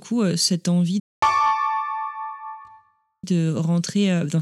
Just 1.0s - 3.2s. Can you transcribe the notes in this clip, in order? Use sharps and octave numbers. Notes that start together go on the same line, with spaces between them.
A5 C#6 D6